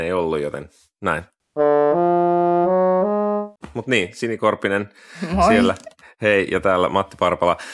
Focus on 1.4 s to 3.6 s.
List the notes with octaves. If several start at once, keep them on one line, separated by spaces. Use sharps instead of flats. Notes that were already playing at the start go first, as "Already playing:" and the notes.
D3
F3
F#3
G#3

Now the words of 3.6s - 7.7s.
Mutta niin, Sini Korpinen Moi. siellä. Hei, ja täällä Matti Parpala.